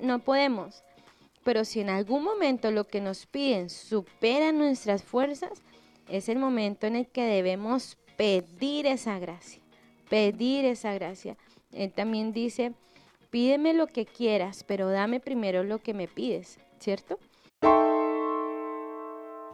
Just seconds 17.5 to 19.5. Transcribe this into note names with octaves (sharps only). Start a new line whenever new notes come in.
D#4 A4 E5 G5 C6 C#6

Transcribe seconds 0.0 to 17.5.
no podemos. Pero si en algún momento lo que nos piden supera nuestras fuerzas, es el momento en el que debemos pedir esa gracia pedir esa gracia. Él también dice, pídeme lo que quieras, pero dame primero lo que me pides, ¿cierto?